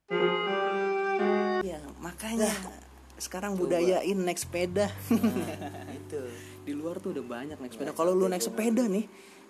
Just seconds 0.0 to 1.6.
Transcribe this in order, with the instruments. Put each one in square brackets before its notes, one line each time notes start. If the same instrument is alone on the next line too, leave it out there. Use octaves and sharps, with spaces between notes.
[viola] F3 [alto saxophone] G#4
[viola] G3 [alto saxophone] G4
[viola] G#3 [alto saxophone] F#4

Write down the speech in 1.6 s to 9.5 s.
iya makanya sekarang budayain naik sepeda Nah, itu. di luar tuh udah banyak naik sepeda Nggak kalau lu naik sepeda nih